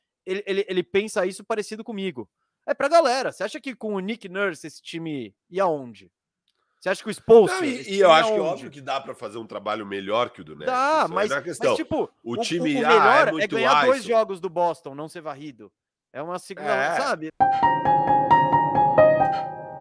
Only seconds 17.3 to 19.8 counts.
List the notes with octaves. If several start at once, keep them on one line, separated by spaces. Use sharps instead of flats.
G5
A#5
G#5
G#5
A#5
A#5
G#5
D#5
G5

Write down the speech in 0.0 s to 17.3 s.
ele, ele, ele pensa isso parecido comigo. É pra galera. Você acha que com o Nick Nurse esse time ia aonde? Você acha que o Spolster... Não, e, e eu acho que aonde? óbvio que dá para fazer um trabalho melhor que o do Nash. Dá, mas, não é mas, tipo, o o, time, o ah, é melhor é, muito ganhar dois jogos do Boston, não ser varrido. É uma segunda, É, sabe?